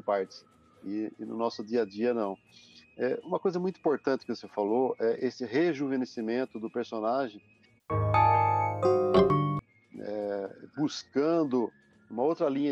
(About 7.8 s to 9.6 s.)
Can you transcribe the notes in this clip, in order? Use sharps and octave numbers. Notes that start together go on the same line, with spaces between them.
D#2 G#2 C#6
F4 D5 F5 G#5 A5 D#6 C#7
C5 F5
G3 F#4 C5 F5 D#6
F#2 G4 C6
D3 C#6